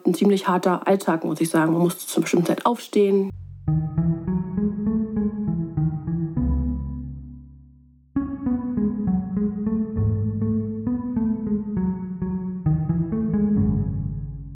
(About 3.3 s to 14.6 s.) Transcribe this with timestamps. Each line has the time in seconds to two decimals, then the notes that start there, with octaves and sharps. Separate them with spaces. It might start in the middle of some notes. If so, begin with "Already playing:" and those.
Already playing: F#1
3.68 D#3
3.98 E3
4.28 F#3
4.57 G#3
4.87 A3
5.17 G#3
5.48 E3
5.77 D#3
6.07 E3
6.37 C#2 C#3 B3
8.16 C#4
8.46 B3
8.77 G#3
9.07 F#3
9.37 G#3
9.67 A3
9.96 A1 G#2 A3
10.42 A3
10.87 B3
11.16 A3
11.47 G#3
11.77 F#3
12.22 F#3
12.66 D#3
12.89 E3
13.12 A3
13.34 G#3
13.56 G#1 F#2 C#3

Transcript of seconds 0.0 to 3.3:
ein ziemlich harter Alltag, muss ich sagen. Man musste zu einer bestimmten Zeit aufstehen,